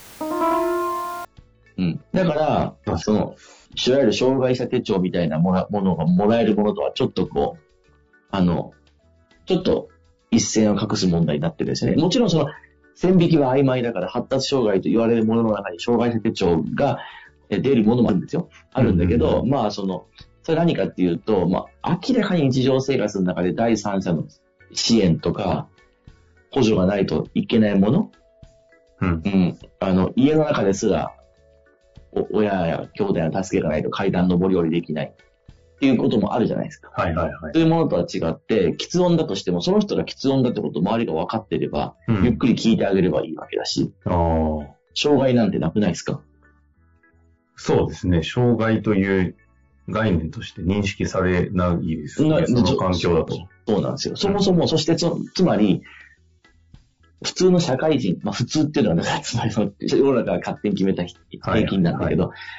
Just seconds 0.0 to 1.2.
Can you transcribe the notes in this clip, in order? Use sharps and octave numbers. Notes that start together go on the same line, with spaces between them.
D#4
F4
E4
F4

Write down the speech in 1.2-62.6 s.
うん。だから、その、いわゆる障害者手帳みたいなものがもらえるものとはちょっとこう、あの、ちょっと異一線を隠す問題になってるんですよね。もちろんその、線引きは曖昧だから、発達障害と言われるものの中に障害者手帳がえ出るものもあるんですよ。あるんだけど、まあその、それ何かっていうと、まあ明らかに日常生活の中で第三者の支援とか、補助がないといけないもの、うん。うん。あの、家の中ですら、お親や兄弟の助けがないと階段上り下りできないっていうこともあるじゃないですか。はいはいはい。そういうものとは違って、喫音だとしても、その人が喫音だってことを周りが分かっていれば、うんゆっくり聞いてあげればいいわけだし、ああ。障害なんてなくないですか？そうですね。障害という概念として認識されないですよね。その環境だと。そうなんですよ。そもそも、そしてつ、つまり、普通の社会人、まあ普通っていうのは、ね、 つまりその世の中が勝手に決めた平均なんだけど、